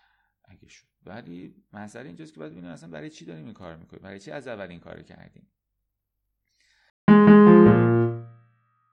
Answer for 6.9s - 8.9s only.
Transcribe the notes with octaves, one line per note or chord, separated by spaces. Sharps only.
G#3
G#3
F3
A#2